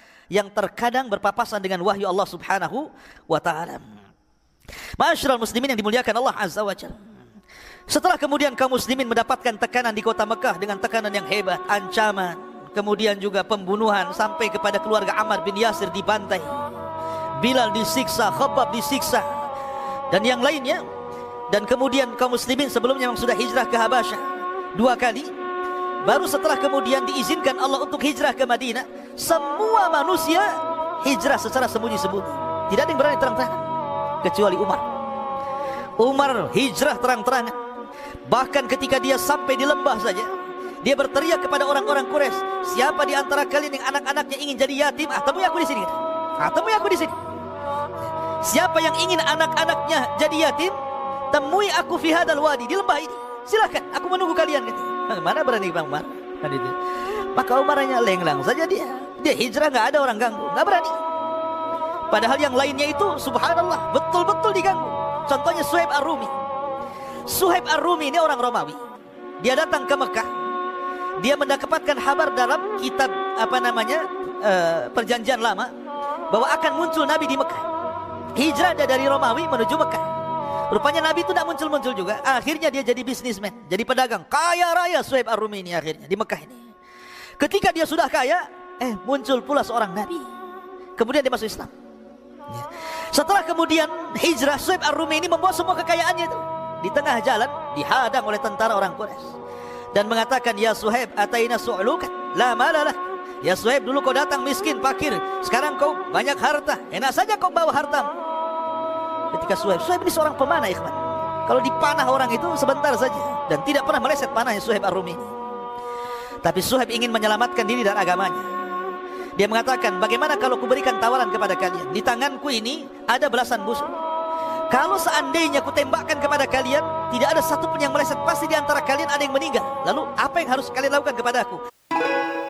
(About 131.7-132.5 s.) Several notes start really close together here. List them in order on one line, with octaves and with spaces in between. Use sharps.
E4 G#5 B4 C#5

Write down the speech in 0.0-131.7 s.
yang terkadang berpapasan dengan wahyu Allah Subhanahu wa taala. Masyarakat muslimin yang dimuliakan Allah Azza wa Jalla. Setelah kemudian kaum muslimin mendapatkan tekanan di kota Mekah dengan tekanan yang hebat, ancaman, kemudian juga pembunuhan sampai kepada keluarga Ammar bin Yasir dibantai. Bilal disiksa, Khabbab disiksa dan yang lainnya. Dan kemudian kaum muslimin sebelumnya memang sudah hijrah ke Habasyah dua kali. Baru setelah kemudian diizinkan Allah untuk hijrah ke Madinah, semua manusia hijrah secara sembunyi-sembunyi. Tidak ada yang berani terang-terangan kecuali Umar. Umar hijrah terang-terangan. Bahkan ketika dia sampai di lembah saja, dia berteriak kepada orang-orang Quraisy, "Siapa di antara kalian yang anak-anaknya ingin jadi yatim? Ah, temui aku di sini." Ah, temui aku di sini. Siapa yang ingin anak-anaknya jadi yatim? Temui aku fi hadal wadi di lembah ini. Silakan, aku menunggu kalian kata. Mana berani Bang Umar? Kan itu. Maka Umar lenglang saja dia. Dia hijrah nggak ada orang ganggu, nggak berani. Padahal yang lainnya itu subhanallah betul-betul diganggu. Contohnya Suhaib Ar-Rumi. Suhaib Ar-Rumi ini orang Romawi. Dia datang ke Mekah. Dia mendapatkan kabar dalam kitab apa namanya uh, perjanjian lama bahwa akan muncul Nabi di Mekah. Hijrah dia dari Romawi menuju Mekah. Rupanya Nabi itu tidak muncul-muncul juga. Akhirnya dia jadi bisnismen, jadi pedagang, kaya raya Suhaib Ar-Rumi ini akhirnya di Mekah ini. Ketika dia sudah kaya, eh muncul pula seorang Nabi. Kemudian dia masuk Islam. Ya. Setelah kemudian hijrah Suhaib Ar-Rumi ini membawa semua kekayaannya itu di tengah jalan dihadang oleh tentara orang Quraisy dan mengatakan ya Suhaib ataina su'lukan la malalah ya Suhaib dulu kau datang miskin fakir sekarang kau banyak harta enak saja kau bawa harta ketika Suhaib Suhaib ini seorang pemanah ikhwan kalau dipanah orang itu sebentar saja dan tidak pernah meleset panahnya Suhaib Ar-Rumi tapi Suhaib ingin menyelamatkan diri dan agamanya dia mengatakan, bagaimana kalau kuberikan tawaran kepada kalian? Di tanganku ini ada belasan busur. Kalau seandainya ku tembakkan kepada kalian, tidak ada satu pun yang meleset. Pasti di antara kalian ada yang meninggal. Lalu apa yang harus kalian lakukan kepada aku?